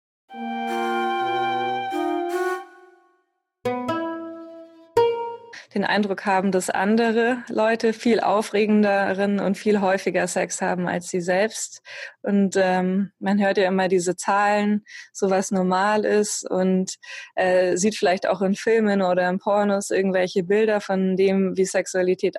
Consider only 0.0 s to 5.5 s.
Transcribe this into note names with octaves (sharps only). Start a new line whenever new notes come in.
A#3 G5
F4
B2
D#4 F4
F#4
B3
E4
A#4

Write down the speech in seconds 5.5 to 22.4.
den Eindruck haben, dass andere Leute viel aufregenderen und viel häufiger Sex haben als sie selbst. Und ähm, man hört ja immer diese Zahlen, so was normal ist und äh, sieht vielleicht auch in Filmen oder in Pornos irgendwelche Bilder von dem, wie Sexualität